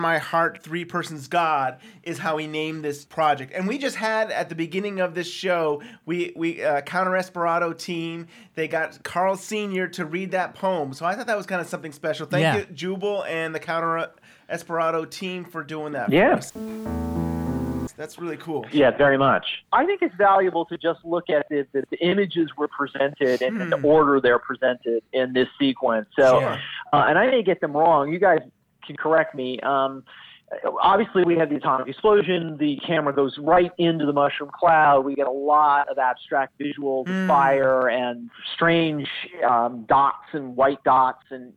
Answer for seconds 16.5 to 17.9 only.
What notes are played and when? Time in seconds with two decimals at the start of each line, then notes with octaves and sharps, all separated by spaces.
16.55 A3
16.86 E2
17.16 E3
17.46 C3